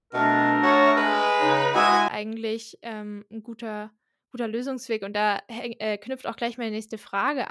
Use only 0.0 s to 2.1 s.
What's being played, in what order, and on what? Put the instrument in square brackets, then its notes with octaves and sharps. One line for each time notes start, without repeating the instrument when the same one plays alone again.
[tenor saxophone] B2 [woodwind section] A3 D4 A#4
[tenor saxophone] F#4 [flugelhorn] C#5
[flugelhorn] G#3 [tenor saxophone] B4
[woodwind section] C#3 D#4
[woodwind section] G#3 E4 [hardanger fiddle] F#4 G#5 [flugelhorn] D#5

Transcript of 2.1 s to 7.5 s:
eigentlich, ähm, 'n guter guter Lösungsweg und da äh, knüpft auch gleich meine nächste Frage